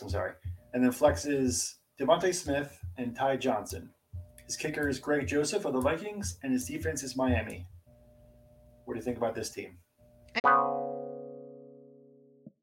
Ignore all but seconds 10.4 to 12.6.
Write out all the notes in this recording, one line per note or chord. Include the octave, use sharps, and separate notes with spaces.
C#3 B3 B4 C5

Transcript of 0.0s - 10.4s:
I'm sorry. And then flex is DeVonta Smith and Ty Johnson. His kicker is Greg Joseph of the Vikings, and his defense is Miami. What do you think about this team? I